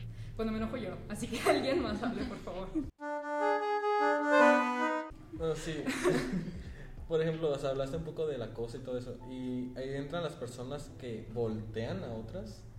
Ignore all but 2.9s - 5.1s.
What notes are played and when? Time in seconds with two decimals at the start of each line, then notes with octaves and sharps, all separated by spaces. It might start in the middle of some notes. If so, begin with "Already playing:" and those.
3.01 D4
3.21 D4
3.40 G#4
3.60 G#4
3.81 G#4
4.01 D4
4.21 D4
4.31 C5
4.39 B3 B4
4.60 B3
4.79 D#4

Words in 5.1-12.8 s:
No, sí. Por ejemplo, o sea, hablaste un poco del acoso y todo eso. Y ahí entran las personas que voltean a otras.